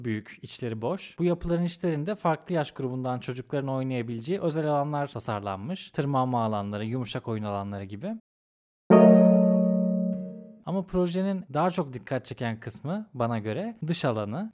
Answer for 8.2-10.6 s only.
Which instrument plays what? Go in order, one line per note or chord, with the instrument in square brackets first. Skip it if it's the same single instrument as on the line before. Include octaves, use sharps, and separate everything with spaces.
[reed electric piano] F#3 A3 A#4 C#5 D#5